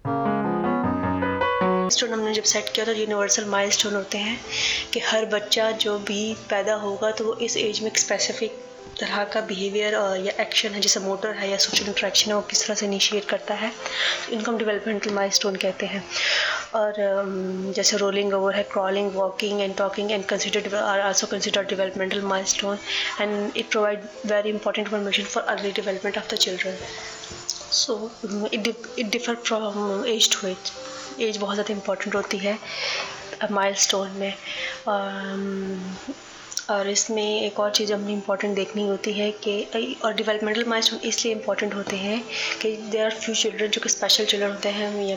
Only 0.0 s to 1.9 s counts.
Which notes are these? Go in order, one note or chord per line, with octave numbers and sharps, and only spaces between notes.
C#3 A#3
G#3
F3 B3
B3 C#4
F#2 D#4
F#2
D#4 B4
B4 C#5
F#3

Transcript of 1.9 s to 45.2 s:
स्टोन हमने जब सेट किया था यूनिवर्सल माइल स्टोन होते हैं, कि हर बच्चा जो भी पैदा होगा तो वो इस एज में एक स्पेसिफिक तरह का बिहेवियर या एक्शन है, जैसे मोटर है या सोशल इंट्रैक्शन है, वो किस तरह से इनिशिएट करता है इनको हम डेवलपमेंटल माइलस्टोन कहते हैं। और जैसे रोलिंग ओवर है crawling walking and talking and consider are also consider developmental milestone and it provide very important information for early development of the children so it differ from age to age age बहुत ज़्यादा important होती है mile stone में और इसमें एक और चीज़ हमें इंपॉर्टेंट देखनी होती है कि और डेवलपमेंटल माइलस्टोन इसलिए इंपॉर्टेंट होते हैं कि देर आर फ्यू चिल्ड्रन जो कि स्पेशल चिल्ड्रन होते हैं, या